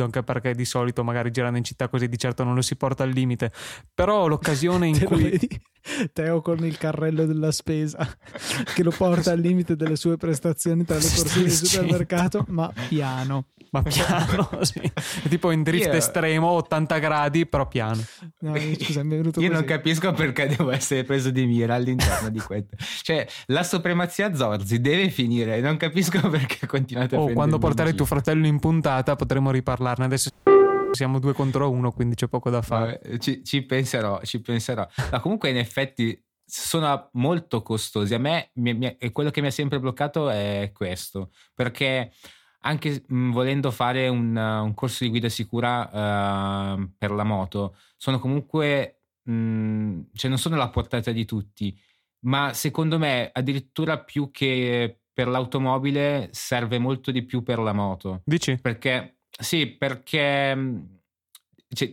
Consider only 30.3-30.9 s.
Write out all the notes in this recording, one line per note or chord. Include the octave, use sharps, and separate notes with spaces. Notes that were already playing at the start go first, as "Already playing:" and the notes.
G4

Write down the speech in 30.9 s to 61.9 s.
siamo due contro uno, quindi c'è poco da fare. Vabbè, ci, ci penserò, ci penserò. Ma comunque in effetti sono molto costosi. A me, mi, mi, quello che mi ha sempre bloccato è questo, perché anche mh, volendo fare un, un, corso di guida sicura uh, per la moto, sono comunque, mh, cioè non sono alla portata di tutti, ma secondo me addirittura più che per l'automobile serve molto di più per la moto. Dici? Perché, sì, perché cioè,